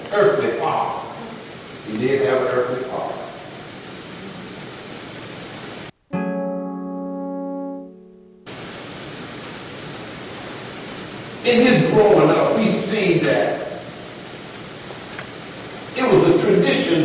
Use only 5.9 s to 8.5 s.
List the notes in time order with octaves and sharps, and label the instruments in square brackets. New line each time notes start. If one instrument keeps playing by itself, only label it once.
[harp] F#3 A3 G#4 [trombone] C#4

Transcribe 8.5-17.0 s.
In his growing up, we see that it was a tradition